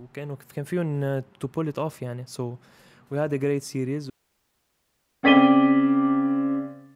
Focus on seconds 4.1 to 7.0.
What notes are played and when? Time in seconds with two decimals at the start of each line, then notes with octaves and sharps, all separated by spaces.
5.23 C#3 C4 D5 B6 D#7 G7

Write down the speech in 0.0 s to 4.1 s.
وكانوا كان فيهم to pull it off يعني. so we had a great series.